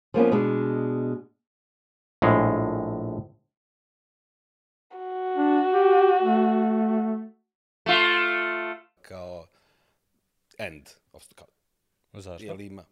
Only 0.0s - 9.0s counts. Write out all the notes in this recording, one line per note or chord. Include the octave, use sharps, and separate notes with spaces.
F3 A#3 B3 C#4
B2 G#3 D4
A#1 A2 G#3
F#4
D4
G4
A3
A3 F4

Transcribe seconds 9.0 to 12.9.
kao end kao, Zašto? Jel ima?